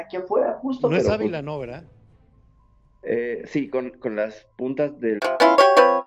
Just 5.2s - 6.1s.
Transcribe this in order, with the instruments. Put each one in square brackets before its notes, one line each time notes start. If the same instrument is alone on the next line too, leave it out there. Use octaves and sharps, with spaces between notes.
[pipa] C3 F3
B3 C#4 E4 F4
F#4 G4 A#4 C#5
F3 C4 B4 C#5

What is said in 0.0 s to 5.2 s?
aquí afuera, justo. No es Ávila, no, ¿verdad? Eh, sí, con, con, las puntas de